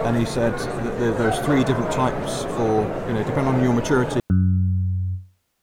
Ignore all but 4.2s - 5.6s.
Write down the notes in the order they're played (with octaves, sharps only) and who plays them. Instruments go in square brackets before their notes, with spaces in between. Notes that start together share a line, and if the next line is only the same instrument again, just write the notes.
[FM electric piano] F#2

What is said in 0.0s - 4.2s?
And he said that there's three different types for you know depending on your maturity,